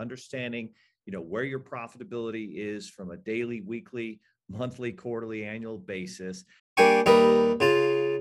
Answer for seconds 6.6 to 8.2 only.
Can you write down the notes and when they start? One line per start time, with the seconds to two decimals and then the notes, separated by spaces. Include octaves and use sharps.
6.77 G3 A#3 D4 G5 G#5 C#6
7.06 D#2 G3 A#4 B4 D#5 E5
7.60 C#3 F4 A5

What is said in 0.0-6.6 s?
understanding, you know, where your profitability is from a daily, weekly, monthly, quarterly, annual basis.